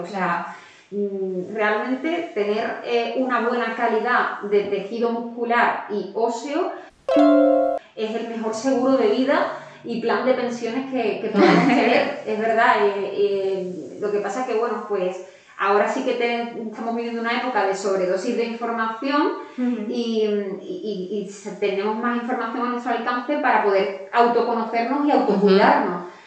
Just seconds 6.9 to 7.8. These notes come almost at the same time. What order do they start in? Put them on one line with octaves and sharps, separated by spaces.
C5 E5 C#5 D4 F5